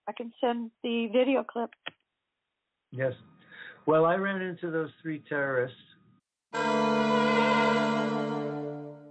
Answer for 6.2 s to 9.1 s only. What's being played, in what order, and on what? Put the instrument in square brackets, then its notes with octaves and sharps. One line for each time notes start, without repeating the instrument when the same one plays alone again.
[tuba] D3 [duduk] A3 [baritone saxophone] A#3 [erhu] B4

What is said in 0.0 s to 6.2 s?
I can send the video clip. Yes. Well, I ran into those three terrorists,